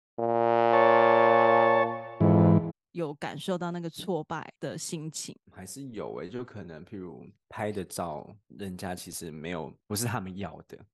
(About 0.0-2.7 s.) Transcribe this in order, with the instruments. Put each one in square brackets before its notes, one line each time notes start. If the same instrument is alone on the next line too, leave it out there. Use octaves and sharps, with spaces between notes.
[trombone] A#2
[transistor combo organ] C#5 A5
[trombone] F2 [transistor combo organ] G#2 E3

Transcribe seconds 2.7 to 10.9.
有感受到那个挫败的心情？还是有诶、欸，就可能譬如拍的照，人家其实没有，不是他们要的。